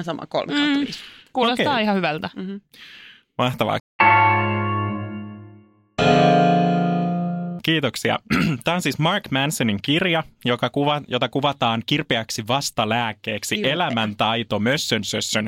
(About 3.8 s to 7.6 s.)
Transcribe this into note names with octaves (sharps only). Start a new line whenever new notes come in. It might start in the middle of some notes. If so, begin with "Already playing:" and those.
G#2 F4 C#5 A5
D3 F3 G#3 B3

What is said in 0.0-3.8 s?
sama kolme kautta Mm. viisi. Kuulostaa Okei. ihan hyvältä. Mm-hmm. Mahtavaa,